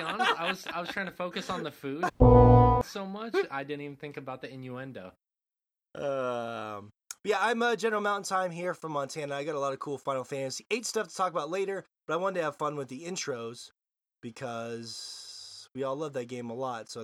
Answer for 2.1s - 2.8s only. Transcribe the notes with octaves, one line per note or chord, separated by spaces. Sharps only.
A#1 A#2 B3